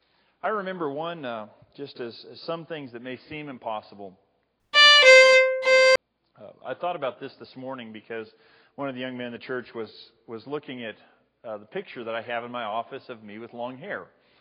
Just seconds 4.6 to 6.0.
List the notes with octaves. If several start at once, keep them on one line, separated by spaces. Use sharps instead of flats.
D5
C5
C5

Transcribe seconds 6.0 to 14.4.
Uh, I thought about this this morning because one of the young men in the church was, was looking at uh, the picture that I have in my office of me with long hair.